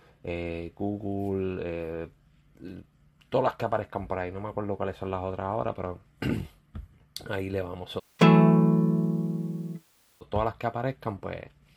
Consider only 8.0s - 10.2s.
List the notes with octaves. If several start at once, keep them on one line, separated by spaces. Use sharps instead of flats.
E3 F#3 A3 E5